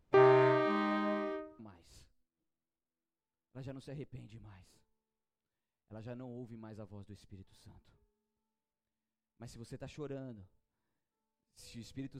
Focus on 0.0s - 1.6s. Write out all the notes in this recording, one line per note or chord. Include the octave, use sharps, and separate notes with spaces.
C3 D#4 G4
G#3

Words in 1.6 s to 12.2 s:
mais. Ela já não se arrepende mais. Ela já não ouve mais a voz do Espírito Santo. Mas se você está chorando, se o Espírito